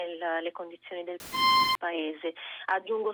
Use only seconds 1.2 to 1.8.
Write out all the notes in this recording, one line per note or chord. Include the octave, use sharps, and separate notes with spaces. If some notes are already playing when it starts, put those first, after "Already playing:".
C6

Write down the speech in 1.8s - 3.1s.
Paese. Aggiungo